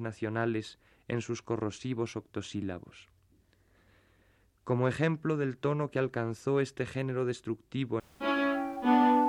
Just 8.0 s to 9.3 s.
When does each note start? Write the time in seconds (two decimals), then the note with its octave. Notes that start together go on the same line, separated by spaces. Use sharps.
8.22 C#4 E4
8.54 G5
8.84 B3 D4 A5